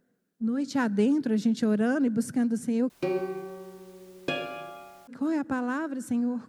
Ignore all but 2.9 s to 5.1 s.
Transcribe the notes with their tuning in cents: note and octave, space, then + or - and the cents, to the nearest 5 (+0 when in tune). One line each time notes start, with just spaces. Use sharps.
F#3 +0 G4 -35
D5 +0 F5 +0 G#5 +0